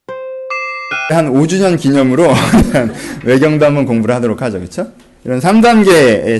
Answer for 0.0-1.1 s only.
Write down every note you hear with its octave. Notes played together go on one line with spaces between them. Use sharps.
C5
D6 C7 E7
E5 F5 G5 F6 F#6 D#7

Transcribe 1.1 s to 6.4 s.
한 5주년 기념으로 외경도 한번 공부를 하도록 하죠 그쵸? 이런 3단계의